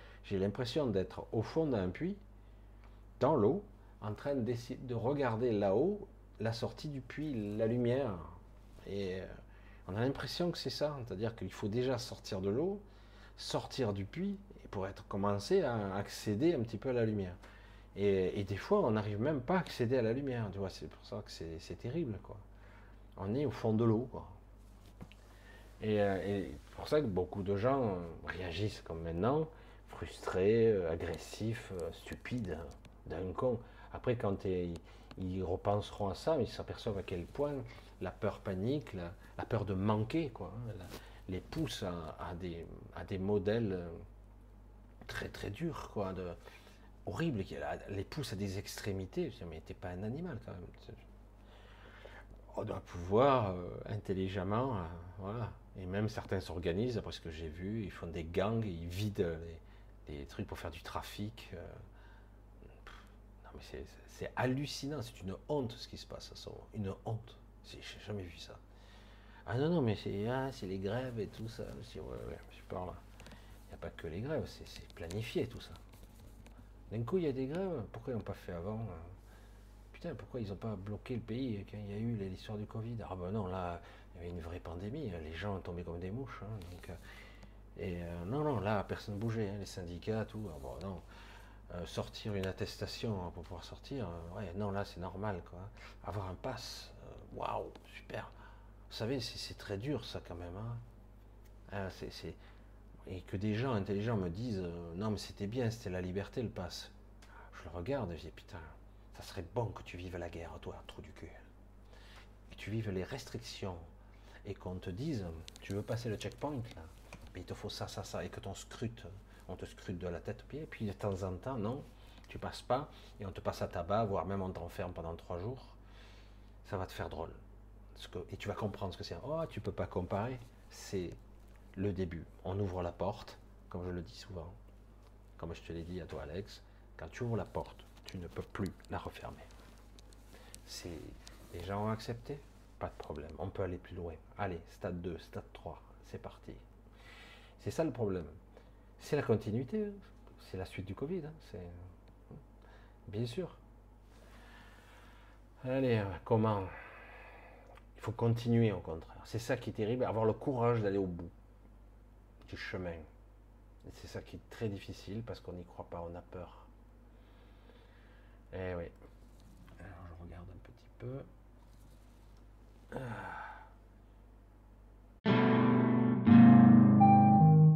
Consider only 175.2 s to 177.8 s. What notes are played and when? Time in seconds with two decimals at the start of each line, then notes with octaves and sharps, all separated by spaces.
175.26 B2 G3 A3
176.27 G#2 C3 A#3
177.00 G5
177.40 D#3